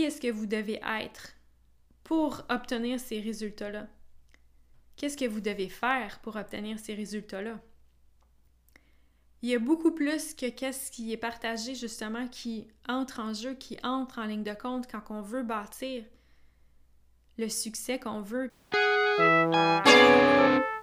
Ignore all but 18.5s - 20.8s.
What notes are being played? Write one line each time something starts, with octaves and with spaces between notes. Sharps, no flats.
G#4 F#5
E3 E5
G3 G#5
B3 C4 D4 G#4 B4 C#5 D5
A4 C5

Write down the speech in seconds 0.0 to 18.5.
est-ce que vous devez être pour obtenir ces résultats-là? Qu'est-ce que vous devez faire pour obtenir ces résultats-là? Il y a beaucoup plus que qu'est-ce qui est partagé justement qui entre en jeu, qui entre en ligne de compte quand on veut bâtir le succès qu'on veut